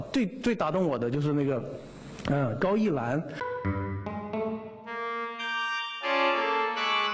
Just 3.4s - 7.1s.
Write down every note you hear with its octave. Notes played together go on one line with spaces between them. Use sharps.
B4
G2
G#3
A3
A#3
A#5 D6 G6
C#4 F4 G#4 D5 A5
A#3 A4
G#3 B5 C#6 D6 E6 F#6